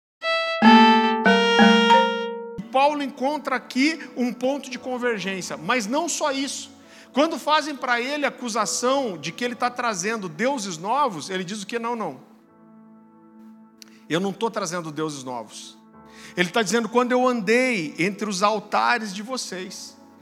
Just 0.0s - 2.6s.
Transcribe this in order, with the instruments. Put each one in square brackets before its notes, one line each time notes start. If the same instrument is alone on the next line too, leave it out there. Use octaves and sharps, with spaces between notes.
[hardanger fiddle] E5
[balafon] A3 A#3 [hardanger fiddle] G4 A4
[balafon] G3 [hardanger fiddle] A#4
[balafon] G3 A3
C5 A#5